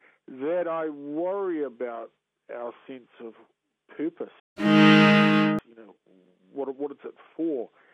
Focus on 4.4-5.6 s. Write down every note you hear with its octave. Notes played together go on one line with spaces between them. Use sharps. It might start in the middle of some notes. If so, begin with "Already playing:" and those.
D#3 G#3 D#4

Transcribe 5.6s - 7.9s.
You know, what what is it for?